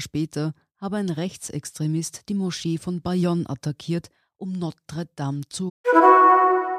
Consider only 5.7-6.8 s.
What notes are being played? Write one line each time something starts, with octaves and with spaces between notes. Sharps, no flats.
B4
E4
F#4